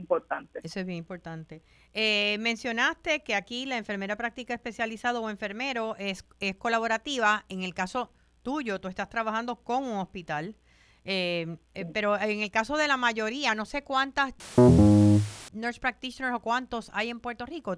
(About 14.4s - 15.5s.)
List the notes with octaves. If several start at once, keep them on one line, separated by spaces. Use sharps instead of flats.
B2
E2
G#2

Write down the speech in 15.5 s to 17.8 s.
nurse practitioners o cuántos hay en Puerto Rico,